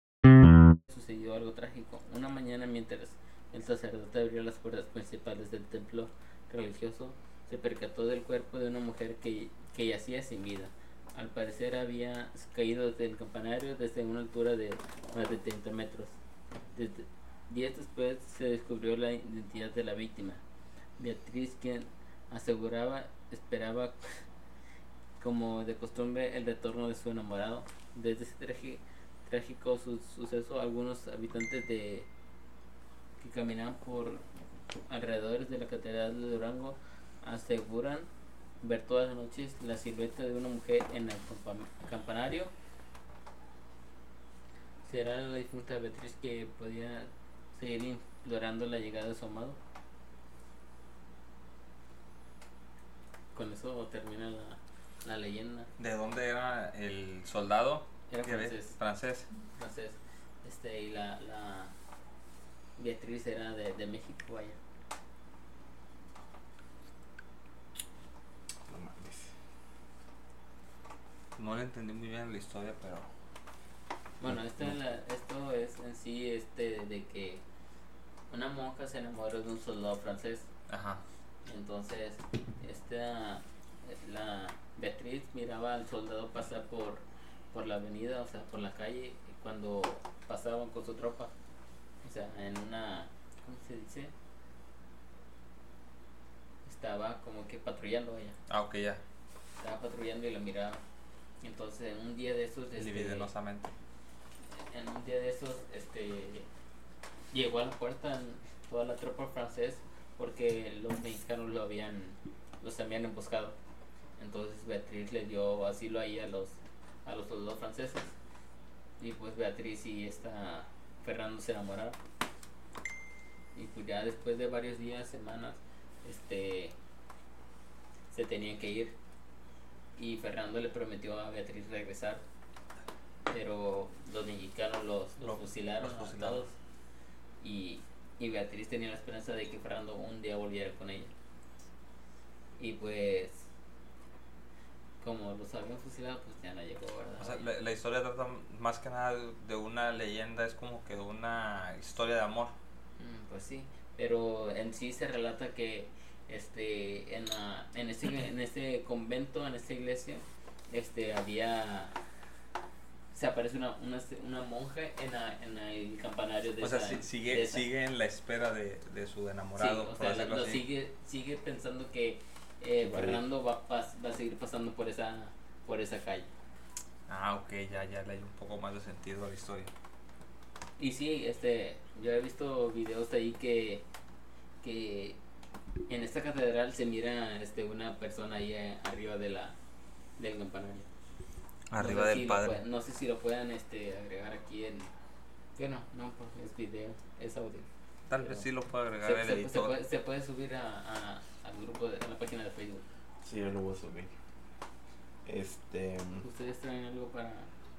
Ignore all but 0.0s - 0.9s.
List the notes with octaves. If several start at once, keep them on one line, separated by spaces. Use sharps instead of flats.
C3
E2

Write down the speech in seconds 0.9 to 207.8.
sucedió algo trágico. Una mañana mientras el sacerdote abrió las puertas principales del templo religioso, se percató del cuerpo de una mujer que, que yacía sin vida. Al parecer había caído desde el campanario desde una altura de más de 30 metros. Días después se descubrió la identidad de la víctima. Beatriz, quien aseguraba, esperaba como de costumbre el retorno de su enamorado. Desde ese traje- trágico su- suceso, algunos habitantes de que caminaban por alrededores de la catedral de Durango aseguran ver todas las noches la silueta de una mujer en el campa- campanario. Será la difunta Beatriz que podía seguir implorando la llegada de su amado. Con eso termina la, la leyenda. ¿De dónde era el soldado? Era francés. Francés. Entonces, este, y la, la Beatriz era de, de México, vaya. No mames. No le entendí muy bien la historia, pero. Bueno, esto, es la- esto es en sí este de que una monja se enamoró de un soldado francés. Ajá. Entonces, esta la Beatriz miraba al soldado pasar por por la avenida, o sea, por la calle cuando pasaban con su tropa. O sea, en una ¿cómo se dice? Estaba como que patrullando ella. Ah, ok, ya. Estaba patrullando y lo miraba. Entonces, en un día de esos este, Libidinosamente. en un día de esos, este, llegó a la puerta en toda la tropa francés porque los mexicanos lo habían, los habían emboscado. Entonces Beatriz le dio asilo ahí a los, a los soldados franceses. Y pues Beatriz y esta Fernando se enamoraron. Y pues ya después de varios días, semanas, este, se tenían que ir. Y Fernando le prometió a Beatriz regresar pero los mexicanos los, los Lo- fusilaron los a fusilaron. todos y, y Beatriz tenía la esperanza de que Fernando un día volviera con ella y pues como los habían fusilado pues ya no llegó verdad O sea, la, la historia trata más que nada de una leyenda, es como que de una historia de amor. Mm, pues sí pero en sí se relata que este en la, en este en este convento en esta iglesia este había se aparece una, una, una monja en, la- en el campanario de O sea, esa- de sigue, esa- sigue en la espera de, de su Sí, enamorado. o sea, lo sigue, sigue pensando que eh, Vale. Fernando va, a pas- va a seguir pasando por esa, por esa calle. Ah, ok, ya, ya le hay un poco más de sentido a la historia. Y sí, este, yo he visto videos de ahí que, que en esta catedral se mira este, una persona ahí eh, arriba de la, del campanario. Arriba no sé del si padre. pueden- no sé si lo puedan este, agregar aquí en... Que no, no, porque es video, es audio. Tal pero- vez sí lo pueda agregar Se, el se- se editor. puede, se puede subir a, a- al grupo, de, a la página de Facebook. Sí, yo lo voy a subir. Este. ¿Ustedes traen algo para